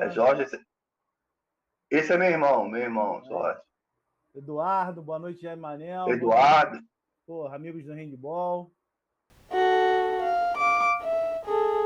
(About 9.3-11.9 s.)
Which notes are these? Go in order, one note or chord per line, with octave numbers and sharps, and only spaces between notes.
F#4 A4
F5
F5 D6
E5
G#4 A4